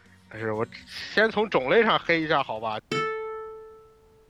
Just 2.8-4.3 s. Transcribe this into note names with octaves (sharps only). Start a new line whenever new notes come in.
A4